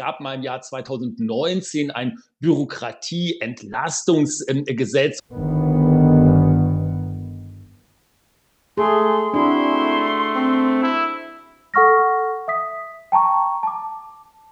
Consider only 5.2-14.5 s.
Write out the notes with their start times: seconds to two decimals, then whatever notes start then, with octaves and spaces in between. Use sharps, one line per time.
5.33 G1 D#3 B3
8.78 A3 G#4 C6
9.34 C4 D4 E4 F#4 C6
9.72 A3
10.35 C4
10.83 E4
11.74 A4 F#5 C#6 F6 A#6
12.48 E5 D#6 B6
13.12 G5 A5 A#5 C#6
13.63 A5 D6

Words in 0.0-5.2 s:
gab mal im Jahr 2019 ein Bürokratieentlastungsgesetz